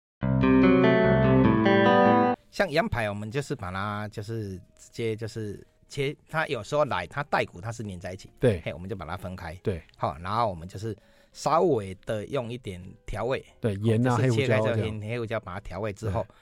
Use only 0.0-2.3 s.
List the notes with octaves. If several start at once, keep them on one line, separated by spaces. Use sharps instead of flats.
C2
C3
F#3
A3
C2
C3
A2
G3
B3
A2